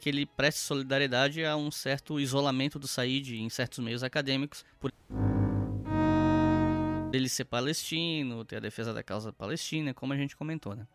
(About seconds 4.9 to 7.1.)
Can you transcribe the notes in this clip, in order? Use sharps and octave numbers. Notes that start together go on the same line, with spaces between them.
G#1 G2
F#1 D#4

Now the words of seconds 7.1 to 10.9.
ele ser palestino, ter a defesa da causa palestina, como a gente comentou. Né?